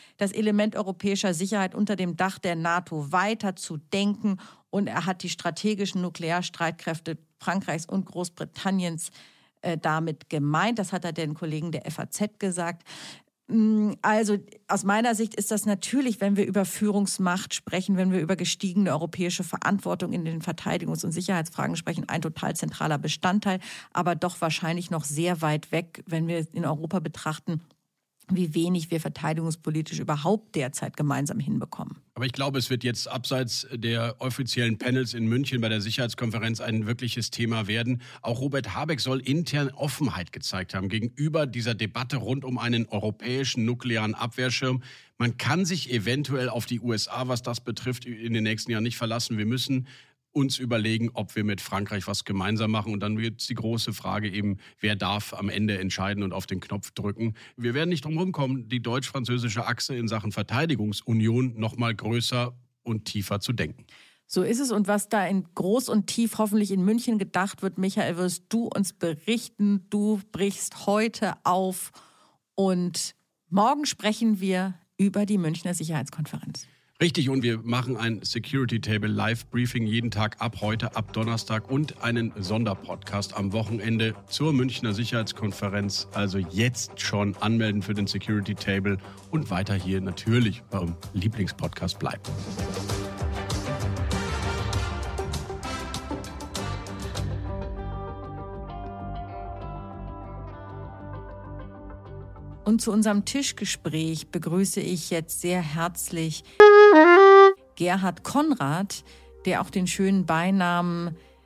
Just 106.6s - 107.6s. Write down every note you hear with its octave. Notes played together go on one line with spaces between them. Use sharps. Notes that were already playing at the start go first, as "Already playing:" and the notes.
Already playing: G#4
D#4
F4
G4